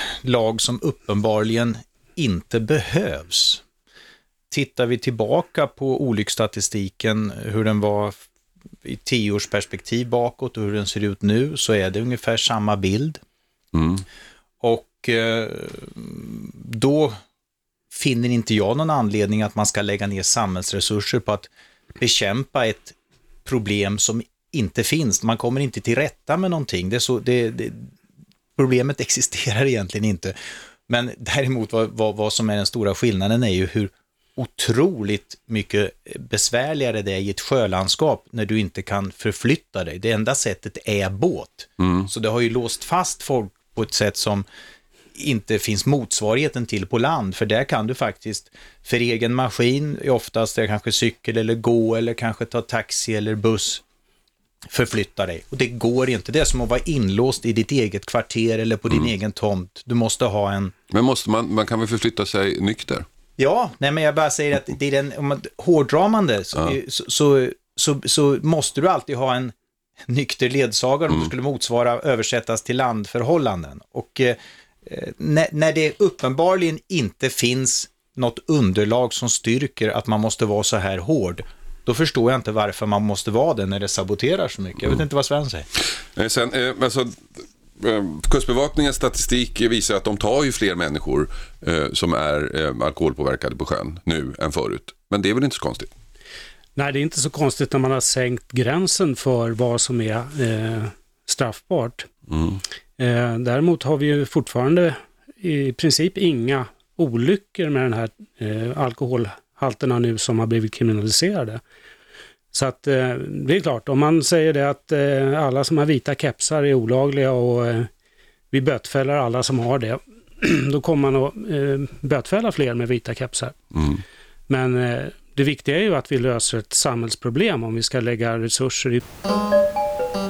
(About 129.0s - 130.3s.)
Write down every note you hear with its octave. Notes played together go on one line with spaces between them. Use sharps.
G3
G#3 B4
D5
G#5
B4
G3